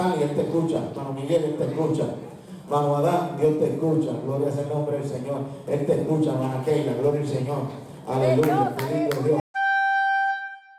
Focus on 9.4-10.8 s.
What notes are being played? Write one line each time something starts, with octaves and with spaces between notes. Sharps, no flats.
G5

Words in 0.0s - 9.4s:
Tani, Él te escucha. Mano Miguel, Él te escucha. Mano Adán, Dios te escucha. Gloria es el nombre del Señor. Él te escucha, Mano Keila. Gloria al Señor. Aleluya. Bendito Dios.